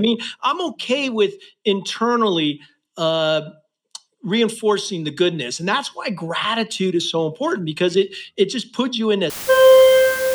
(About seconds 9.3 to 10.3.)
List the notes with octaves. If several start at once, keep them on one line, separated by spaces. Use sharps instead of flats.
C5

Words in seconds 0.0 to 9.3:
mean, I'm okay with internally uh, reinforcing the goodness. And that's why gratitude is so important because it it just puts you in a